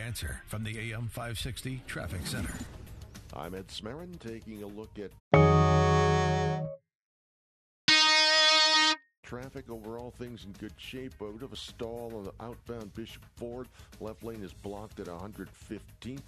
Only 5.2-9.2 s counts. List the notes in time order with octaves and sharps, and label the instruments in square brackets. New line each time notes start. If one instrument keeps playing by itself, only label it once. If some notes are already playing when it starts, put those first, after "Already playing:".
[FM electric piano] F2 G#4 [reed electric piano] D#3 [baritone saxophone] F#3 [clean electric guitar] C#5 D#5
[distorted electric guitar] D#4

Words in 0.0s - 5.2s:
answer from the AM 560 Traffic Center. I'm Ed Smerin taking a look at